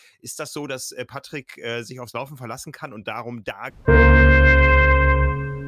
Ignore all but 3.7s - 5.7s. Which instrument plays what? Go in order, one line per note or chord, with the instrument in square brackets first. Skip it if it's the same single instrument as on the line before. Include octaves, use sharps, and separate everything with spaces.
[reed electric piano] C#2 [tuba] C#3 [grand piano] A#3 [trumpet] C5